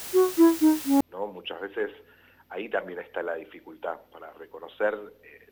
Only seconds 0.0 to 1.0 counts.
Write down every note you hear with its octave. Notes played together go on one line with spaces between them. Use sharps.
F#4
E4
D#4
C#4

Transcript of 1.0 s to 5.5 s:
¿no? Muchas veces ahí también está la dificultad para reconocer eh,